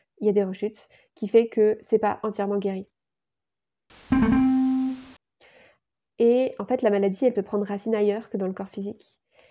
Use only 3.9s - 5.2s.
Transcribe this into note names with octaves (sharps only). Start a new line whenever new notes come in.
C4
A3
C4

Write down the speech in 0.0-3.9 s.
y a des rechutes, qui fait que c'est pas entièrement guéri.